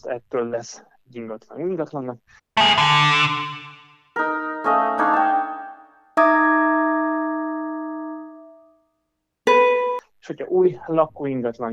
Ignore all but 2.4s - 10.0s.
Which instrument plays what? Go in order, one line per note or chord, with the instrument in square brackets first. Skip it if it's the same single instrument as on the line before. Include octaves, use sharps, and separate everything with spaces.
[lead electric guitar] A3 G#4
D3
[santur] D#4 A#4
A3 C#4 D#5 F5
D4 D#4 C#5 F5
G5 A5
[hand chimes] D#4 E5 A#5 D6 D#6 G#6
[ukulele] B4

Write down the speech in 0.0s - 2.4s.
ettől lesz egy ingatlan ingatlannak,